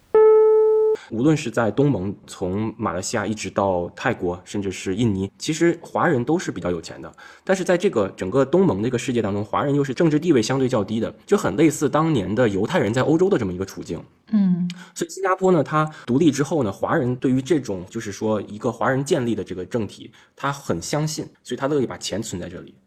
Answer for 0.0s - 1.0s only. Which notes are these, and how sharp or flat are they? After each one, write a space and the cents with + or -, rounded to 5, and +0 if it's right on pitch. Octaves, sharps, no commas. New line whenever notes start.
A4 -20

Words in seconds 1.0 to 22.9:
无论是在东盟，从马来西亚一直到泰国，甚至是印尼，其实华人都是比较有钱的。但是在这个整个东盟这个世界当中，华人又是政治地位相对较低的，就很类似当年的犹太人在欧洲的这么一个处境。嗯，所以新加坡呢，它独立之后呢，华人对于这种就是说一个华人建立的这个政体，他很相信，所以他乐意把钱存在这里。